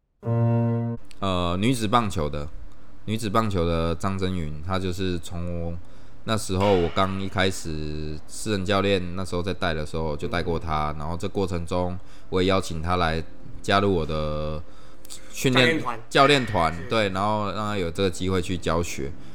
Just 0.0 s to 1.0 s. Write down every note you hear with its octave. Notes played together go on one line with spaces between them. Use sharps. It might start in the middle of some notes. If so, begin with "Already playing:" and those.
A#2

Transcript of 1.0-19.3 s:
呃女子棒球的女子棒球的张真云，她就是从那时候我刚一开始私人教练那时候在带的时候就带过她，然后这过程中我也邀请她来。加入我的训练教练团，对，然后让他有这个机会去教学。